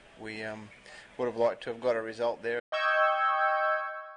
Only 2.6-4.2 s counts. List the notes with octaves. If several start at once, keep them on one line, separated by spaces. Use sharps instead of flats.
D#5 G5 C#6 E6 G6 G#6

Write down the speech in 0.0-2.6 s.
We um, would have liked to have got a result there.